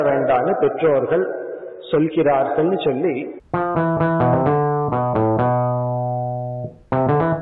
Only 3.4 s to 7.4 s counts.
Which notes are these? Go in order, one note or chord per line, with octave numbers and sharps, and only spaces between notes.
F3
E3
E3
B2
C3
D3
B2
A2
B2
C3
D3
E3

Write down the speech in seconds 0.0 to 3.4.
வேண்டாம்னு பெற்றோர்கள் சொல்கிறார்கள்னு சொல்லி